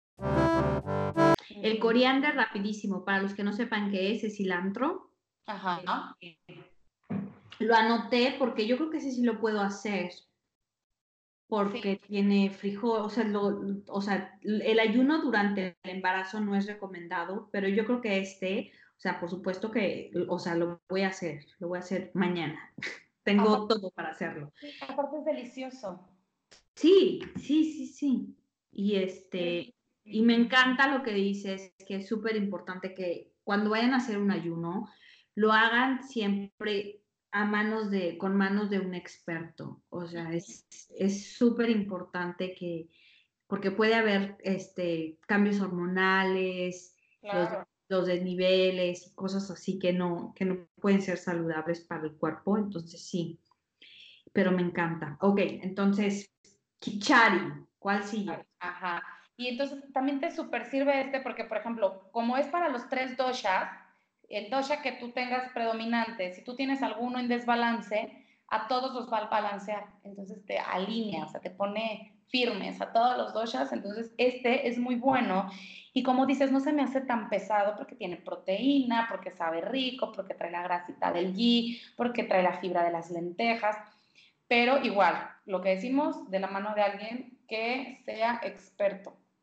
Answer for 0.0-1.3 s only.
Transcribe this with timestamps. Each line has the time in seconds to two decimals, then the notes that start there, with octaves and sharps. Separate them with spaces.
0.20 D2 C3 G3
0.36 E4
0.52 D2 C3 G3
0.84 G2 D3 G3
1.16 D3 G3 E4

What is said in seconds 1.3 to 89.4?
El coriander, rapidísimo, para los que no sepan qué es, es cilantro. Ajá. Lo anoté porque yo creo que ese sí lo puedo hacer porque tiene frijol, o sea, o sea, el ayuno durante el embarazo no es recomendado, pero yo creo que este, o sea, por supuesto que, o sea, lo voy a hacer, lo voy a hacer mañana. Tengo todo para hacerlo. aparte es delicioso. Sí, sí, sí, sí. Y este, y me encanta lo que dices, que es súper importante que cuando vayan a hacer un ayuno, lo hagan siempre a manos de, con manos de un experto. O sea, es súper importante que, porque puede haber este, cambios hormonales, los, desniveles y cosas así que no, que no pueden ser saludables para el cuerpo. Entonces, sí, pero me encanta. Ok, entonces, Kichari, ¿cuál sigue? Ajá. Y entonces también te super sirve este porque, por ejemplo, como es para los tres doshas, el dosha que tú tengas predominante, si tú tienes alguno en desbalance, a todos los va a balancear. Entonces te alinea, o sea, te pone firmes a todos los doshas. Entonces este es muy bueno. Y como dices, no se me hace tan pesado porque tiene proteína, porque sabe rico, porque trae la grasita del ghee, porque trae la fibra de las lentejas. Pero igual, lo que decimos de la mano de alguien que sea experto.